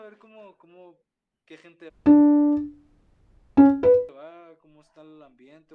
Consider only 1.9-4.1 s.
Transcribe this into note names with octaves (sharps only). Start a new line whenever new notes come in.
D4
C#4
B4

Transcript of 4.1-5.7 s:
va, cómo está el ambiente,